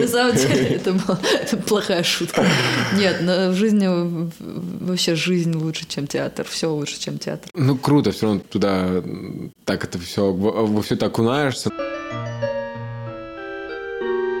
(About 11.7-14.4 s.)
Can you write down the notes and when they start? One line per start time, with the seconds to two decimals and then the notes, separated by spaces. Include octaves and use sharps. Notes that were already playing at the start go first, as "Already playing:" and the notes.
Already playing: E4
11.79 D4 C#5
11.94 D5
12.10 A#2 E5
12.26 D5
12.42 A#3 C#5
12.75 A#2
13.07 E4
13.37 G4
13.69 G4 A#4
14.01 A#3 F#4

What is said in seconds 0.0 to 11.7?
На самом деле, это была плохая шутка. Нет, но в жизни вообще жизнь лучше, чем театр. Все лучше, чем театр. Ну, круто, все равно туда так это все, во все так окунаешься.